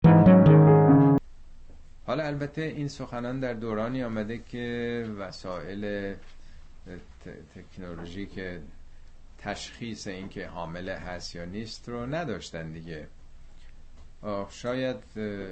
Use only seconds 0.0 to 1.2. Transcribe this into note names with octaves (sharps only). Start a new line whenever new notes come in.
G#2 E3
F#3 C#4
D#3 G#4
G#4
C#3